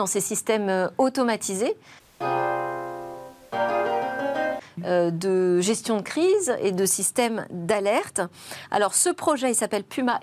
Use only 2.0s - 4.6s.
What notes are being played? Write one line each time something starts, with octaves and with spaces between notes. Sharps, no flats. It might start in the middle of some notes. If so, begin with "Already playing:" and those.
C3 G3 C4 F4 G#4
A#2 G3 A#3 G4 A#4
F4 G#4
G4 A#4
C4
C#4
C4 D#4